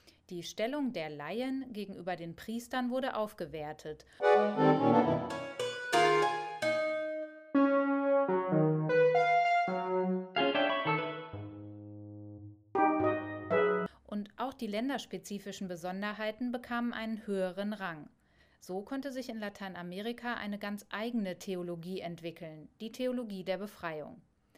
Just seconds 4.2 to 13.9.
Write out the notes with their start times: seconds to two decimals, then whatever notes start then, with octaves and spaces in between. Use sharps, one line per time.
4.21 F#4 G#4 B4 D5 F#5
4.35 G#3
4.57 D#3 G3 C4 A4
4.78 A#2 D#3 C#4
4.91 A#3 B3 D4 A4
5.04 F#2 B2 D#3 E4
5.30 C#4
5.60 B4
5.93 D#3 F4 G#4 A#4
6.22 G#5
6.62 D#4
7.55 C#4
8.06 C#4
8.28 F#3
8.52 D#3
8.89 B4
9.15 F5
9.45 F5
9.68 F#3
10.36 C#4 F4 G#4 F5
10.55 D4 C#5 E5 G5
10.69 E5 B5 C#6
10.85 D#3 A4 E6
10.98 B4 E5
11.33 G#2
12.75 D#4 G4
13.00 G#2 F#4 D#5
13.51 F#3 G#4 B4 E5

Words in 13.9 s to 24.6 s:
und auch die länderspezifischen Besonderheiten bekamen einen höheren Rang. So konnte sich in Lateinamerika eine ganz eigene Theologie entwickeln, die Theologie der Befreiung.